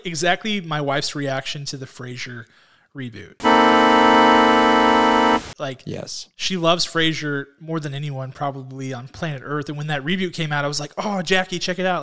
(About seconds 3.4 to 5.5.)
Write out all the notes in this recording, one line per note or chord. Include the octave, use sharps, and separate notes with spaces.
A#3 C4 D#4 A4 B5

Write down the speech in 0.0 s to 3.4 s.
exactly my wife's reaction to the Frasier reboot.